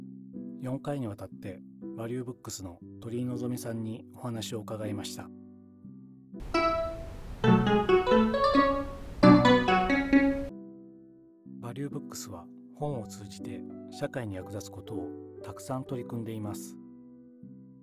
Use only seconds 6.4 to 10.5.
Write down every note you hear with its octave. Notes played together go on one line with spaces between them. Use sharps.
E4 E5
B2 F#3 A3 A4
G#3 G#4
F#3 F#4
B4
A3 A4
C#5
D5
C#4 C#5
B2 F#3 D4 D5
B3 B4
F#3 F#4
C#4
C#4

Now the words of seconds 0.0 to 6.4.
？4回にわたって バリューブックスの鳥居望さんにお話を伺いました。